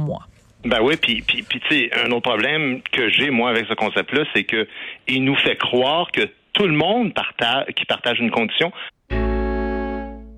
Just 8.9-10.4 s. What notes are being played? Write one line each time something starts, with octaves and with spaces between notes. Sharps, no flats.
A1 A3 C#4 F#4